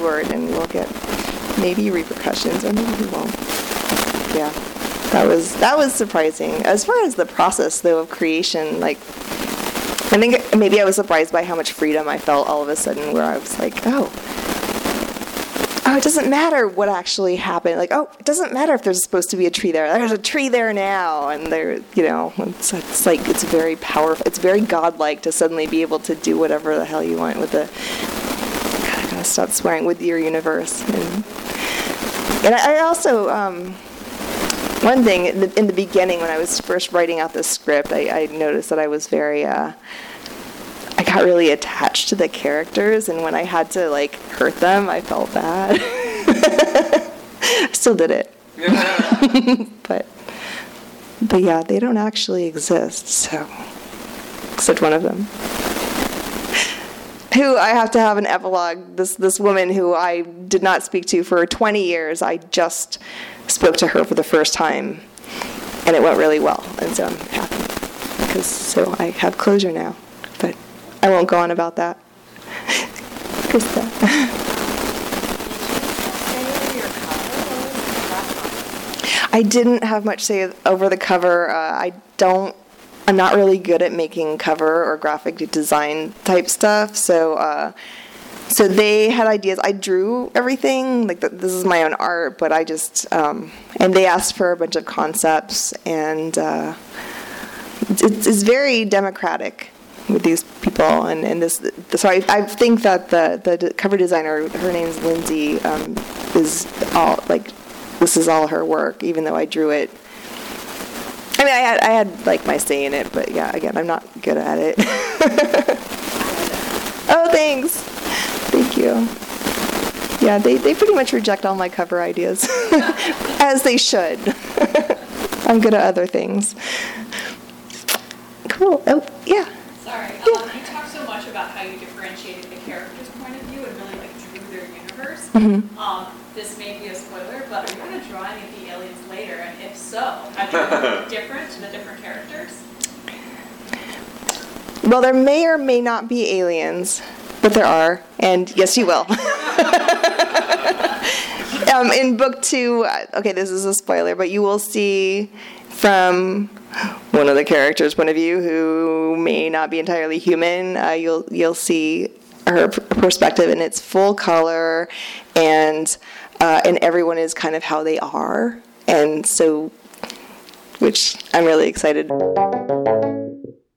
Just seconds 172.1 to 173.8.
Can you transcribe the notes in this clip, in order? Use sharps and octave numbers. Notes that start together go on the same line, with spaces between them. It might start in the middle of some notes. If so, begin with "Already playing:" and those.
Already playing: C#3
F#2
G3
B3
C#3
A2
C#4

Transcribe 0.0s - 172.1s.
word and we'll get maybe repercussions or maybe we won't. Yeah. That was that was surprising. As far as the process though of creation, like I think maybe I was surprised by how much freedom I felt all of a sudden where I was like, oh, oh, it doesn't matter what actually happened. Like, oh, it doesn't matter if there's supposed to be a tree there. There's a tree there now, and there, you know, it's, it's like it's very powerful. It's very godlike to suddenly be able to do whatever the hell you want with the. God, I gotta stop swearing with your universe. And, and I, I also. Um, one thing in the, in the, beginning when I was first writing out the script, I, I noticed that I was very uh, got really attached to the characters, and when I had to like hurt them, I felt bad. I still did it, but but yeah, they don't actually exist. So, except one of them, who I have to have an epilogue. This this woman who I did not speak to for 20 years. I just spoke to her for the first time, and it went really well, and so I'm happy because so I have closure now. I won't go on about that. Krista. I didn't have much say over the cover. Uh, I don't. I'm not really good at making cover or graphic design type stuff. So, uh, so they had ideas. I drew everything. Like the, this is my own art, but I just um, and they asked for a bunch of concepts, and uh, it's, it's very democratic with these people and, and this so I, I think that the, the cover designer her name's Lindsay um, is all like this is all her work even though I drew it. I mean I had I had like my say in it but yeah again I'm not good at it. Oh thanks. Thank you. Yeah they, they pretty much reject all my cover ideas as they should. I'm good at other things. Cool. Oh yeah Sorry, um, you talked so much about how you differentiated the character's point of view and really like drew their universe. Mm-hmm. Um, this may be a spoiler, but are you going to draw any of the aliens later? And if so, how do you different to the different characters? Well, there may or may not be aliens, but there are, and yes, you will. um, in book two, uh, okay, this is a spoiler, but you will see from one of the characters' point of view who may not be entirely human. Uh, you'll you'll see her perspective in its full color, and uh, and everyone is kind of how they are, and so, which I'm really excited